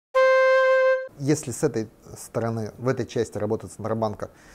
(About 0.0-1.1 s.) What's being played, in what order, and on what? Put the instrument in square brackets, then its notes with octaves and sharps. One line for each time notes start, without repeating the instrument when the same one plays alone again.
[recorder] C5